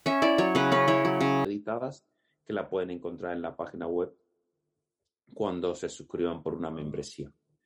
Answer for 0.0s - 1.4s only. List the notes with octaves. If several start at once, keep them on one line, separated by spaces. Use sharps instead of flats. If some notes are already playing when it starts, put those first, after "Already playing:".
C#4 E5
E4 D5
F#3 C#5
C#3 B4
C#4 B4
E4 C#5
F#3
C#3